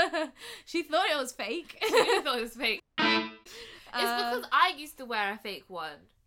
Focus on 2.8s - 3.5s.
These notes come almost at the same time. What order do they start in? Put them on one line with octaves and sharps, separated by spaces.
D#4 A3 E4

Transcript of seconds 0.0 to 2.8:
she thought it was fake. she thought it was fake.